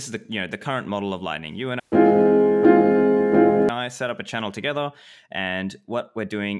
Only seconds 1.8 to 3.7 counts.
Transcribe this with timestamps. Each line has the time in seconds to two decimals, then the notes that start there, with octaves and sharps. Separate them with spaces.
1.92 E3 G#3 C4 F4
2.62 E3 G#3 C4 F4
3.32 E3 G#3 C4 F4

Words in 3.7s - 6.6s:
I set up a channel together, and what we're doing